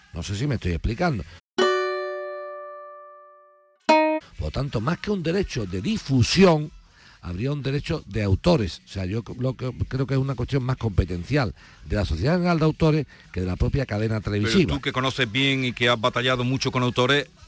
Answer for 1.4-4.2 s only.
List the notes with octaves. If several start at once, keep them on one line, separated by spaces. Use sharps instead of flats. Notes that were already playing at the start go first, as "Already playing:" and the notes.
F#4 D5
D#4